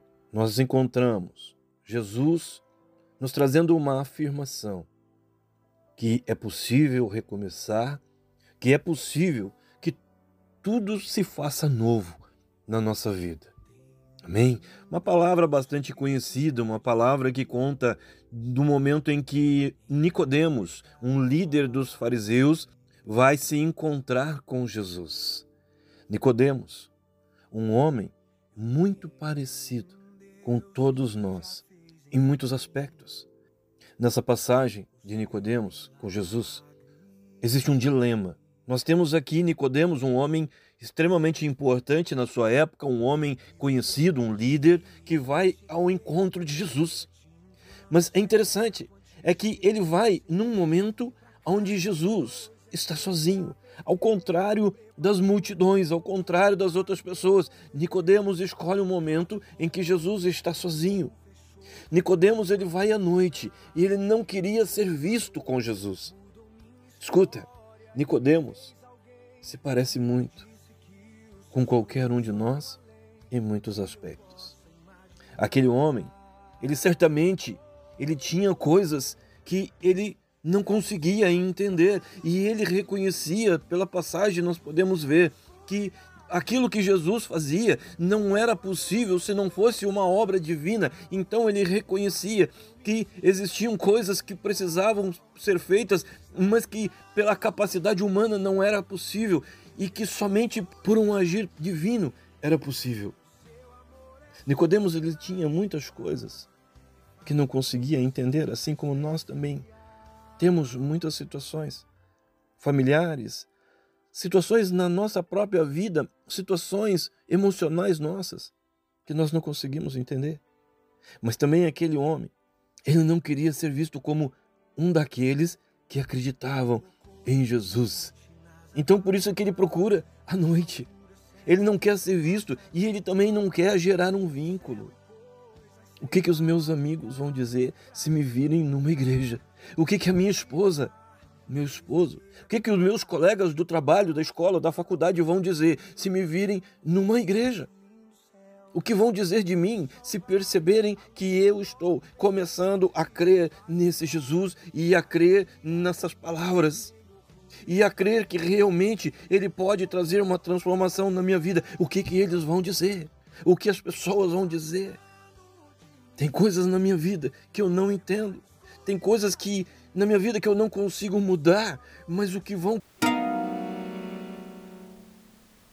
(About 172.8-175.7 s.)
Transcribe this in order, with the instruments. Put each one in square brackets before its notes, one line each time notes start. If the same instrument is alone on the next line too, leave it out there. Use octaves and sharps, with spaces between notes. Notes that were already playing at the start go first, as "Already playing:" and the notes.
[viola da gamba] F#3 G3 A3 [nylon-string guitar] B3 [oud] D#4 [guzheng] A#4 F5